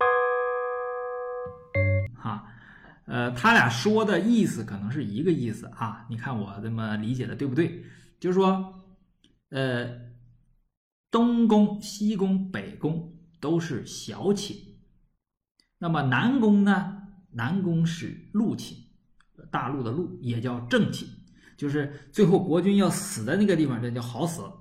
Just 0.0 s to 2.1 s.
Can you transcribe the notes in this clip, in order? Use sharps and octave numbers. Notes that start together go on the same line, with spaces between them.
B4 F#5 C6 D6 D#6 G#6
G2 C#5 C7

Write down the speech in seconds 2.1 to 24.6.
哈，呃，他俩说的意思可能是一个意思啊。你看我这么理解的对不对？就是说。呃，东宫、西宫、北宫都是小寝，那么南宫呢？南宫是陆寝，大陆的陆也叫正寝，就是最后国君要死的那个地方，这叫好死，